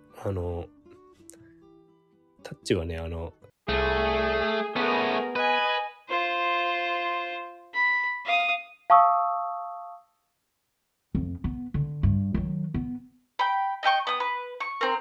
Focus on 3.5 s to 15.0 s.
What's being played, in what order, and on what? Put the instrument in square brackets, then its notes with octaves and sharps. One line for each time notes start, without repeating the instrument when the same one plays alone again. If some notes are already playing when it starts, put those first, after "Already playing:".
[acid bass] C2 [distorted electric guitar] A3 [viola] G#4
[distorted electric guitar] A3 C#4 [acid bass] B3 [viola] G#4 A#4
[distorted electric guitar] B4 [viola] D#5 G#5
[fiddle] F4 C5
B5
F5 D#6
[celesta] F5 A5 C#6 D#6 E6
[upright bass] F2
B3
D3
G2
D#3 F#3
B3
[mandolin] G5 B5
D#5 E5 G5 C#6
B3 D#6
B4
C#6
C4 A#4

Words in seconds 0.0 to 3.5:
あの、タッチはね、あの、